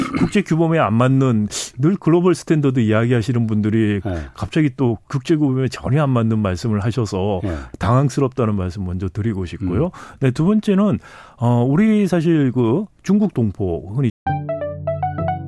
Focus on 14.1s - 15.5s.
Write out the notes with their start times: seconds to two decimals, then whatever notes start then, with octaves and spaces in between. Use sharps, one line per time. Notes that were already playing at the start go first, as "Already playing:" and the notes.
14.26 F#2 D3 G5
14.49 E5
14.61 D5
14.87 E5
15.03 F#5
15.18 F#2 C#3 E3 E5
15.28 F#5